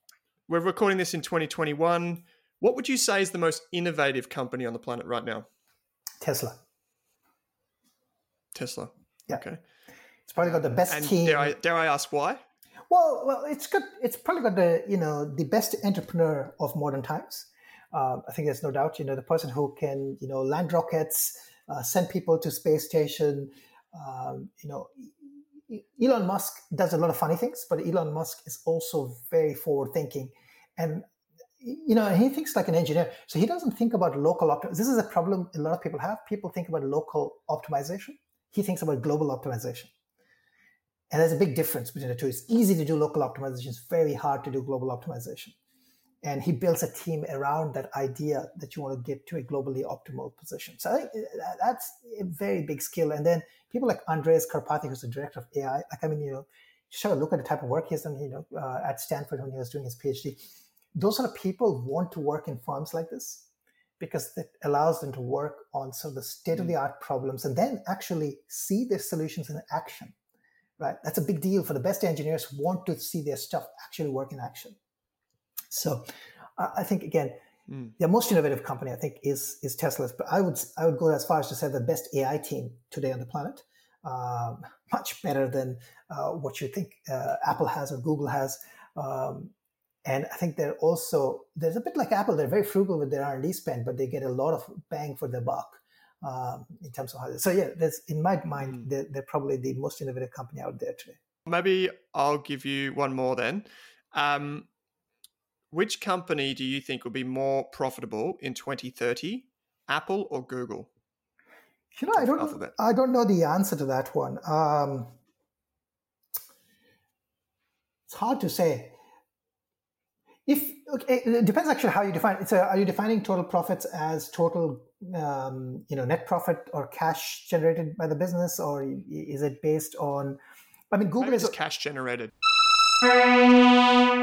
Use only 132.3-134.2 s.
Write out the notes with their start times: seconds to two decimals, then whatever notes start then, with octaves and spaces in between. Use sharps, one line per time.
132.42 E6
133.02 B3